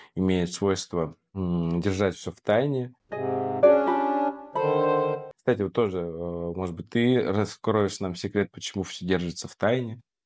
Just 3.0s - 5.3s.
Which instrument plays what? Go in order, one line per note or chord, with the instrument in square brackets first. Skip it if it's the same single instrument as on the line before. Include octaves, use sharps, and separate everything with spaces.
[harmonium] G#2 C3 [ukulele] G#4 D#5
[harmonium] C#4 D4 [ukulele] F#4 G#4 D5
[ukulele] F4 G4 B5
[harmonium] D3 D#3 C5 [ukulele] A4 B5